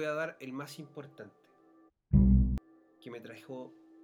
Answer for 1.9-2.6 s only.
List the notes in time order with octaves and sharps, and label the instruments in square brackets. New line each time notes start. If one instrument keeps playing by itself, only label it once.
[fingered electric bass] B1 B2 G3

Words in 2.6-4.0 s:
que me trajo